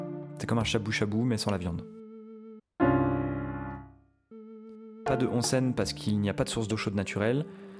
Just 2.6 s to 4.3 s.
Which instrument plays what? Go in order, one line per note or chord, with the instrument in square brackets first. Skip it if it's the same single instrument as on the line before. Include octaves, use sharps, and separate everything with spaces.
[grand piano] C2 G2 C#4 D4 F4